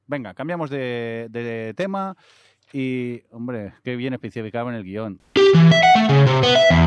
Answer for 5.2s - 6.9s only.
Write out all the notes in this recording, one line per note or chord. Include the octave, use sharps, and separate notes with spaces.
G4
E3
E5
F#5
A3
C#3
C3
B3
E5
E2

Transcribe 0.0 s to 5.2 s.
Venga, cambiamos de, de tema y, hombre, qué bien especificado en el guion.